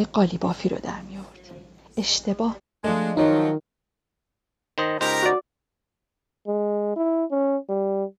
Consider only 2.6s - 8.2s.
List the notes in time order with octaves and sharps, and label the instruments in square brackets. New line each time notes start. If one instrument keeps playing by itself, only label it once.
[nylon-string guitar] F3 D#5 [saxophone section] G#3 D4 [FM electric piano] A3
[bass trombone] D#3 [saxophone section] F3 F#3 [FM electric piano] D#4 [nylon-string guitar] F4 D#5
[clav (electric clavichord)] D#3 C5 D#5
[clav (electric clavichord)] C#2 D#4 C5 [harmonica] G4 A#4 A#5
[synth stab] F#4 D5
[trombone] G#3
E4
C#4
G3